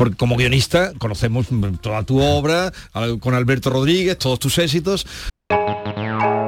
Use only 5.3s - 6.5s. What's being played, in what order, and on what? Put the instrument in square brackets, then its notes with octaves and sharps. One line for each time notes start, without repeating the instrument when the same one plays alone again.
[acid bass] F#2 [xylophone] G#4 D#5 G#5 B5
[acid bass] G#2
G#2
G#2
A2
[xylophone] G#4 D#5 G#5 B5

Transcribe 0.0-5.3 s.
Porque como guionista conocemos toda tu obra, con Alberto Rodríguez, todos tus éxitos,